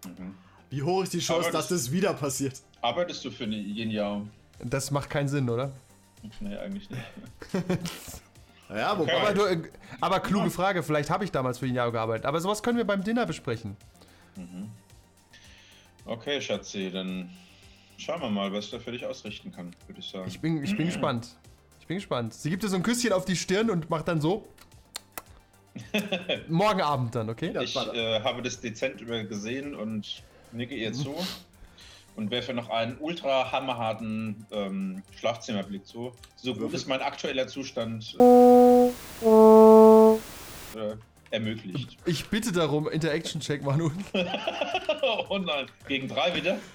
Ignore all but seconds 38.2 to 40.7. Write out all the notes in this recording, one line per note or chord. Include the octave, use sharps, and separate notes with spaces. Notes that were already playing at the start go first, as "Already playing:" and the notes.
Already playing: B3
A3